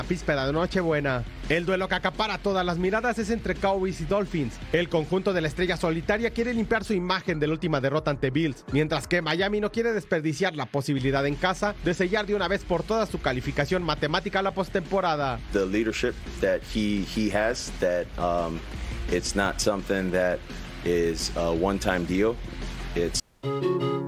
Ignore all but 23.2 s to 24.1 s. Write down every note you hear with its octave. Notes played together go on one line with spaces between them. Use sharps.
C#3 G#4
F3 F#4
C#3 G#4